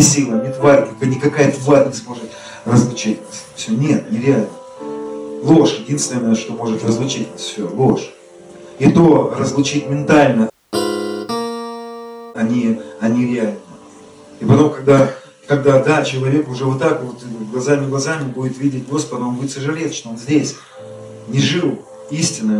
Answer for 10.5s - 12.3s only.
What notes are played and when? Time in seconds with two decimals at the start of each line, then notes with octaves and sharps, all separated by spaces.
10.73 G#2 F4 B4 F5
11.29 A#3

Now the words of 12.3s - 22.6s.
а не, а не реально. И потом, когда, когда да, человек уже вот так вот глазами-глазами будет видеть Господа, он будет сожалеть, что он здесь не жил истинное,